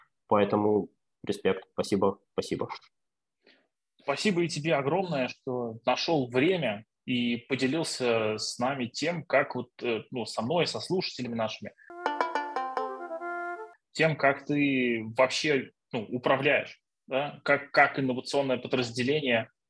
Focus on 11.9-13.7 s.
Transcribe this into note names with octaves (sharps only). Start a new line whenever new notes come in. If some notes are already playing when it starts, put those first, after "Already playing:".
Already playing: F4
D4
E4
D4
C4
C4 A4
G4
F4
E4
F4
A4